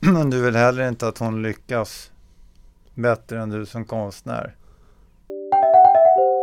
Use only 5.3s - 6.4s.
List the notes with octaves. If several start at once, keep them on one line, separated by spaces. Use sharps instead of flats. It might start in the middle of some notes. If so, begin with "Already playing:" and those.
Already playing: D4 G4 D5
G5
E5
F#5
G5
E5
F#5
G4 C5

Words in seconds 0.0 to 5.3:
du vill heller inte att hon lyckas bättre än du som konstnär?